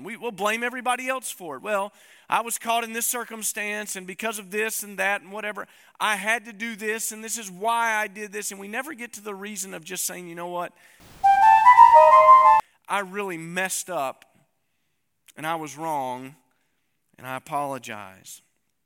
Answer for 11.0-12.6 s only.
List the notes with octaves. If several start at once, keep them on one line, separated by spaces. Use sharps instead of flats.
G5
A5
B5
A#5
D#5
C6
C6
A5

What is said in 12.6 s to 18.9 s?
I really messed up, and I was wrong, and I apologize.